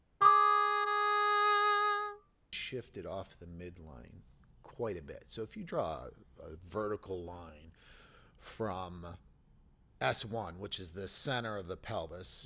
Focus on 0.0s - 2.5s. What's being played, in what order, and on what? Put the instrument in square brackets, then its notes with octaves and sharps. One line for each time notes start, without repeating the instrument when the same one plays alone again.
[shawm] G#4 [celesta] D6 D#6
[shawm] G#4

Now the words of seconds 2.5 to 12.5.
shifted off the midline quite a bit, so if you draw a, a vertical line from S1, which is the center of the pelvis,